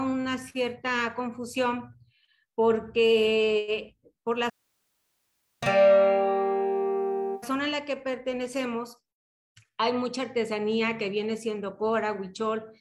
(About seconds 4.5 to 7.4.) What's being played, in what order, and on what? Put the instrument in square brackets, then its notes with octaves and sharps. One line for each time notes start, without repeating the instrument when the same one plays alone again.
[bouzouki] G3 A#3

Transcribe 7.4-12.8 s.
zona en la que pertenecemos hay mucha artesanía que viene siendo Cora, Huichol,